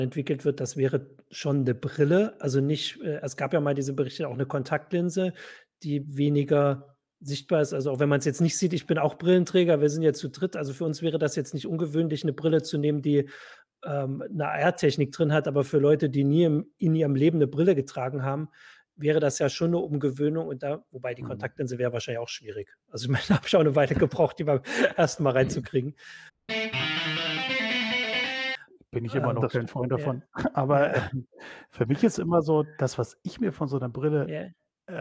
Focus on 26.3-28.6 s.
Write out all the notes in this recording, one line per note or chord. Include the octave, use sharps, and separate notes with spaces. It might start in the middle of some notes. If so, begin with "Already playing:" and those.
A3
C3
D#3
E3
D#3
E3
D#3
C4
C4
A3
B3
A3
B3
A3
B3
C4